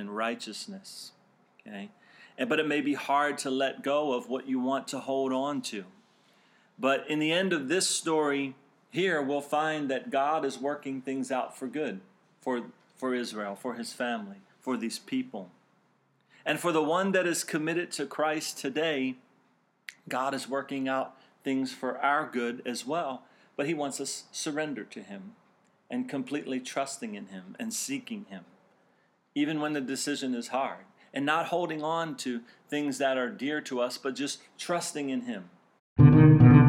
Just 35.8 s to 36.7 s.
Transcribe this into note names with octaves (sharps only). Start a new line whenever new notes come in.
B2 D3
D#3
B2 D#3
D3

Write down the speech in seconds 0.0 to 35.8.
in righteousness. Okay? And, but it may be hard to let go of what you want to hold on to. But in the end of this story here, we'll find that God is working things out for good for, for Israel, for his family, for these people. And for the one that is committed to Christ today, God is working out things for our good as well, but He wants us surrendered to Him and completely trusting in Him and seeking Him, even when the decision is hard, and not holding on to things that are dear to us, but just trusting in Him